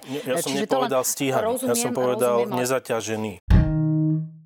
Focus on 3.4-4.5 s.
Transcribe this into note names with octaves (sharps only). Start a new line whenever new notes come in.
D#3